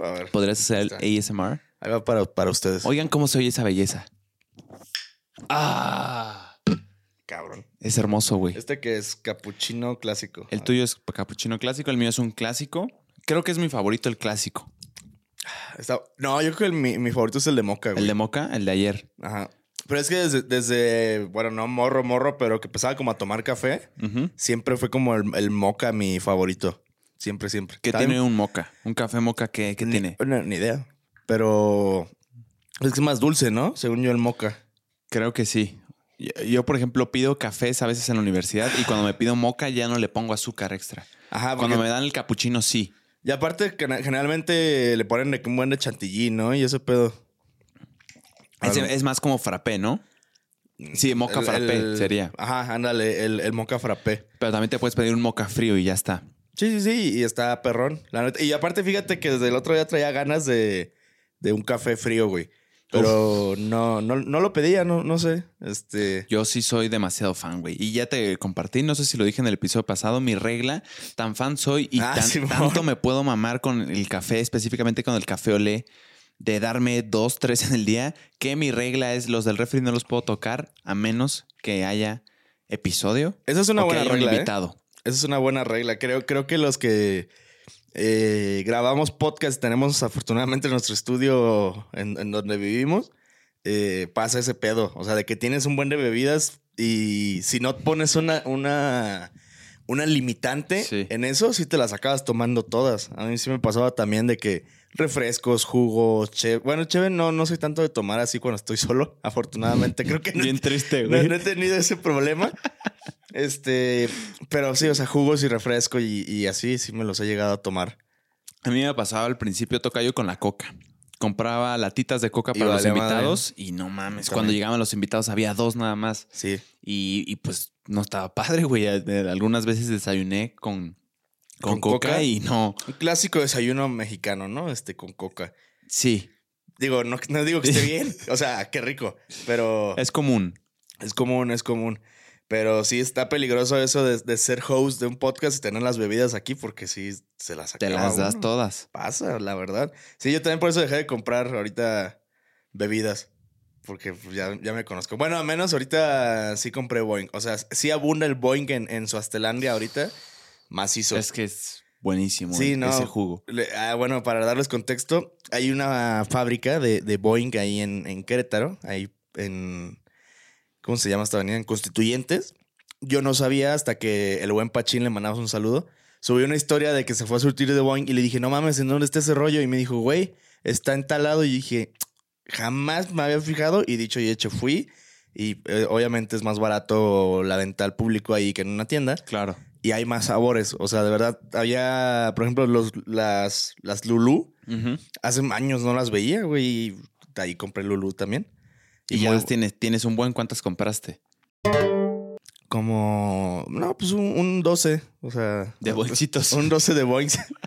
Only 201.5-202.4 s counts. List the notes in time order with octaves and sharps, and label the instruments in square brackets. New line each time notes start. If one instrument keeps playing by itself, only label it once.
[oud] G#3
D3
G3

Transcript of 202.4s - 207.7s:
Como, no, pues un, un 12. O sea, De bolsitos. un 12 de Boeing.